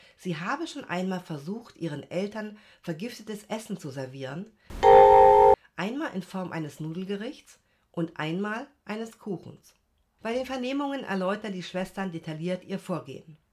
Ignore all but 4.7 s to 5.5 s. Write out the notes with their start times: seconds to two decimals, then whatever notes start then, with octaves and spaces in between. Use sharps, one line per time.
4.83 G#4 A#4 C5 G5 A5 A#5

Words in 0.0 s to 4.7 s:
sie habe schon einmal versucht, ihren Eltern vergiftetes Essen zu servieren,